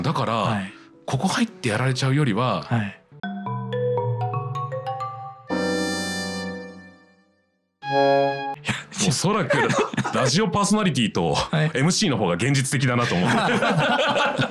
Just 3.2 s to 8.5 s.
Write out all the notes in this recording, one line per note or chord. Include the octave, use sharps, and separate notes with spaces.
G3
B2
B4
A#2
F#5
C#3
C#6
C5
G5
D6
F#2 F#3 G3 B3 C4 D#4 D5
C#3 G#5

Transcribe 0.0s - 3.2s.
だから、ここ入ってやられちゃうよりは、